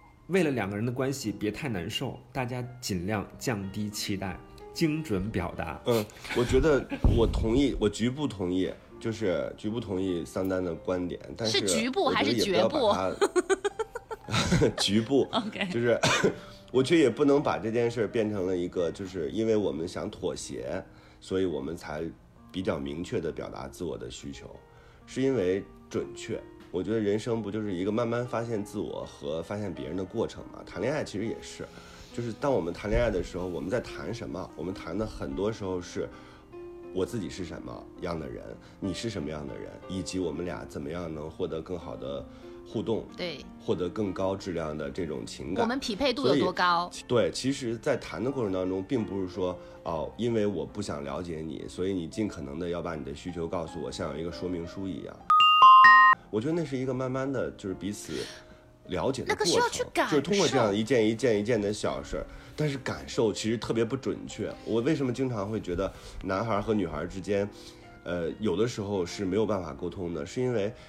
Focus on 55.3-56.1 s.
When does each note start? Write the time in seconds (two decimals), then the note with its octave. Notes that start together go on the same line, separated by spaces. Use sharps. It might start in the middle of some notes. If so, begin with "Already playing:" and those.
Already playing: D#6
55.40 F7
55.62 C6
55.84 A#6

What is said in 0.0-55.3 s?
为了两个人的关系别太难受，大家尽量降低期待，精准表达。嗯，我觉得我同意，我局部同意，就是局部同意桑丹的观点，但是局部还是得也要绝部 局部 OK 就是 我觉得也不能把这件事儿变成了一个，就是因为我们想妥协，所以我们才比较明确的表达自我的需求，是因为准确。我觉得人生不就是一个慢慢发现自我和发现别人的过程嘛？谈恋爱其实也是，就是当我们谈恋爱的时候，我们在谈什么？我们谈的很多时候是我自己是什么样的人，你是什么样的人，以及我们俩怎么样能获得更好的互动，对获得更高质量的这种情感。我们匹配度有多高？对，其实，在谈的过程当中，并不是说哦，因为我不想了解你，所以你尽可能的要把你的需求告诉我，像有一个说明书一样。